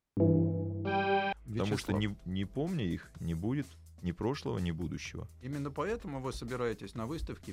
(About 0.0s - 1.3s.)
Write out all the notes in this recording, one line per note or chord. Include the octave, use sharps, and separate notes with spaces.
G2 E3
G3 G5 D#7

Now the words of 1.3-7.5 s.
Потому что Вячеслав, не, не помня их, не будет ни прошлого, ни будущего. Именно поэтому вы собираетесь на выставке